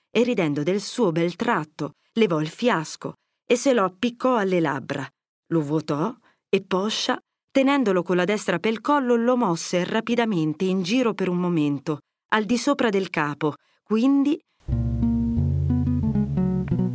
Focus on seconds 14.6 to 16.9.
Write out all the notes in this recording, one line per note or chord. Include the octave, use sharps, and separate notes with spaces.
C2 A#2
A#3
F2 C#3
B3
B3
D2 C#3 A3
G#3
F#3
B2 F3
F#3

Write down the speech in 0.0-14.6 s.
E ridendo del suo bel tratto, levò il fiasco e se lo appiccò alle labbra. Lo vuotò e poscia Tenendolo con la destra pel collo, lo mosse rapidamente in giro per un momento, al di sopra del capo, quindi